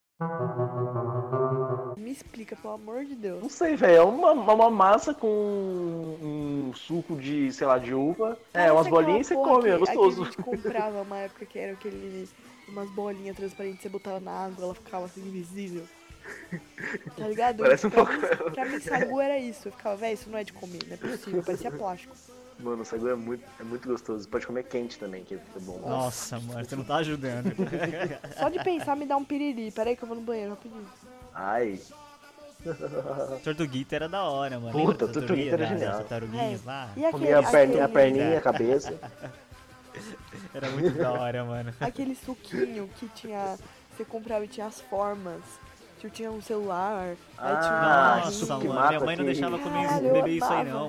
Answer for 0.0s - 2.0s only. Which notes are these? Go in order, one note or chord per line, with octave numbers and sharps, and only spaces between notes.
E3
B2
B2
B2
A#2
B2
C3
C3
B2